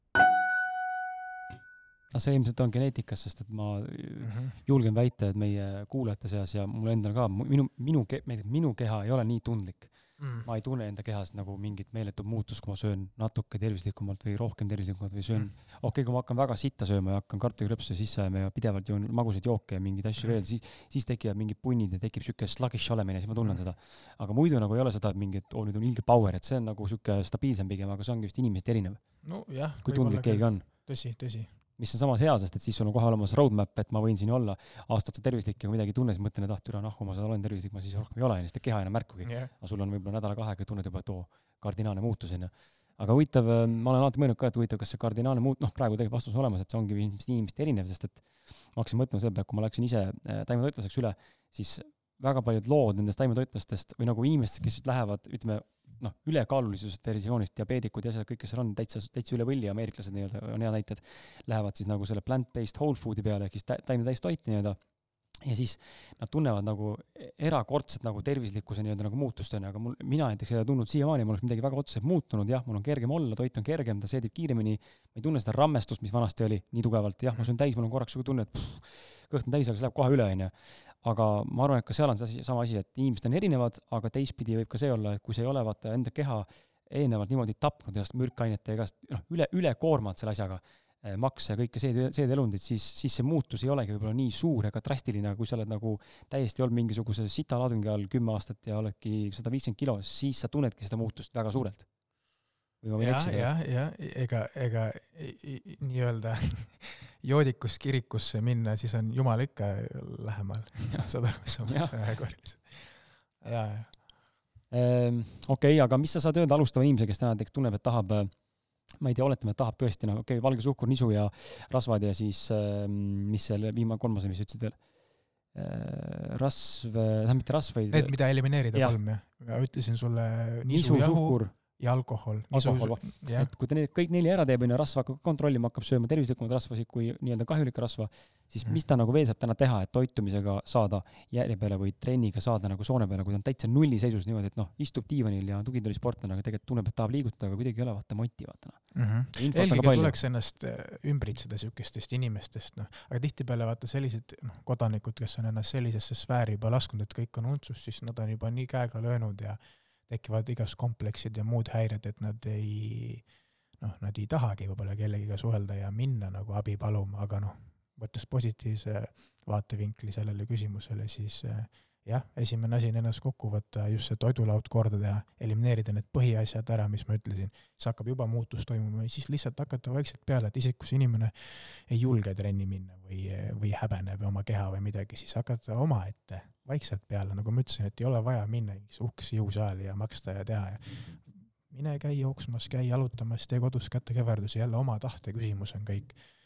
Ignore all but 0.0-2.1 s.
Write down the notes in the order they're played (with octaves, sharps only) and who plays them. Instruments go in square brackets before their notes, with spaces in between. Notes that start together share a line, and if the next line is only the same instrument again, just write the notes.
[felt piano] F#5 F#6